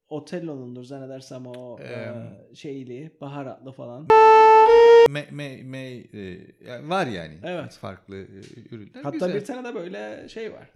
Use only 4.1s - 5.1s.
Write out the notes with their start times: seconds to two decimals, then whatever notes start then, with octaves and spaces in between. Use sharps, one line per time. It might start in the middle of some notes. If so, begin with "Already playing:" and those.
Already playing: A4
4.69 A#4